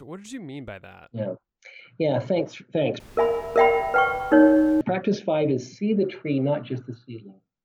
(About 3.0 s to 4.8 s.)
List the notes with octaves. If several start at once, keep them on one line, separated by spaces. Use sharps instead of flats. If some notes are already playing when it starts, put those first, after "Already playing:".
A#4 E5 G#5 B5
A#4 E5 G5 B5
B4 G5 C#6
D#4 A#4 C#5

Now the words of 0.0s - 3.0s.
What did you mean by that? Yeah, yeah. Thanks, thanks.